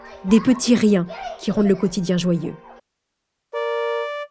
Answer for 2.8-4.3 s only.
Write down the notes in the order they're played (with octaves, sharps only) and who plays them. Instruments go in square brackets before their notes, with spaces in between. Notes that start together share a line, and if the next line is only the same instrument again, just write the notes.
[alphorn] A#4 [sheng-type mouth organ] D5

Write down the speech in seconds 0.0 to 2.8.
Des petits riens qui rendent le quotidien joyeux.